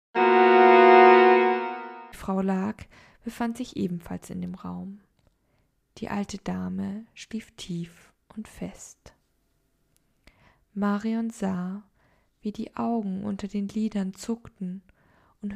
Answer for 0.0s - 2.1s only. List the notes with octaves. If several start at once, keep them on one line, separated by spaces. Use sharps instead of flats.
A#3 B3 F4 F#4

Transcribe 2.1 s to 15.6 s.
Frau lag, befand sich ebenfalls in dem Raum. Die alte Dame schlief tief und fest. Marion sah, wie die Augen unter den Lidern zuckten und